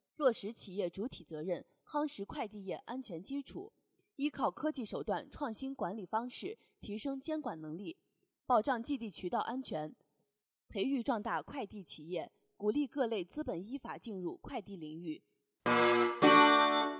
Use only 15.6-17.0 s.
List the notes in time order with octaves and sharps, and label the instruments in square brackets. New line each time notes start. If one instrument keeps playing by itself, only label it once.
[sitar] A#2
A3 D4 F#4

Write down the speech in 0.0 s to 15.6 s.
落实企业主体责任，夯实快递业安全基础。依靠科技手段创新管理方式，提升监管能力，保障寄递渠道安全，培育壮大快递企业，鼓励各类资本依法进入快递领域，